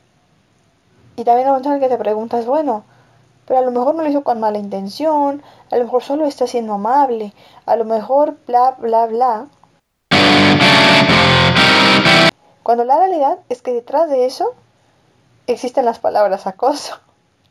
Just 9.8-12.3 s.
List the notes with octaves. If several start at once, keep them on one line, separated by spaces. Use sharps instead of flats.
G2 D3 F#3 B3
C#3 F#3 A3 D4
F2 C3 F3
G3 C4 D#4 G4 A#4
E3 G3 B3 E4 G4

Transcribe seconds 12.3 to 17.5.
Cuando la realidad es que detrás de eso existen las palabras acoso,